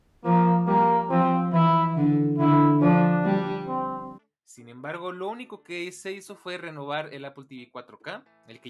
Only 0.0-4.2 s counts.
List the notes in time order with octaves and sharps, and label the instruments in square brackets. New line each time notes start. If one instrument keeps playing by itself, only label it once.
[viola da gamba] F3 [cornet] A#3
[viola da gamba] G3 [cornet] A#3
[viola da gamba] F3 [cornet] C4
[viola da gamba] E3 [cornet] E4
[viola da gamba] D3
[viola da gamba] D3 [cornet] E4
[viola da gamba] F3 [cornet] D4
[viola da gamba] G3
[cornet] C4